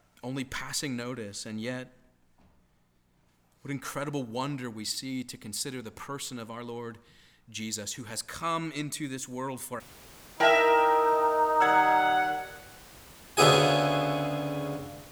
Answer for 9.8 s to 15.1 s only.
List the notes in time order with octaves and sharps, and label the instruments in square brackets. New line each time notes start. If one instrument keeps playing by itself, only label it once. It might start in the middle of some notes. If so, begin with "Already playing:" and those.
[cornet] D#4 [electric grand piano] E4 G5 A5 [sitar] A#4 E5
[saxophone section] D#3 G3 F#5 [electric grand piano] E6 F#6 G#6
[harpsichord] D2 C#3 B3 E4 G#4 G#5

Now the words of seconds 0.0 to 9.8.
only passing notice, and yet what incredible wonder we see to consider the person of our Lord Jesus, who has come into this world for